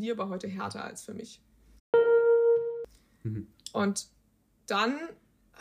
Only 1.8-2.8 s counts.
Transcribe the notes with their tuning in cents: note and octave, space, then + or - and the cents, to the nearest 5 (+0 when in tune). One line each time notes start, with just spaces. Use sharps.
A#4 +0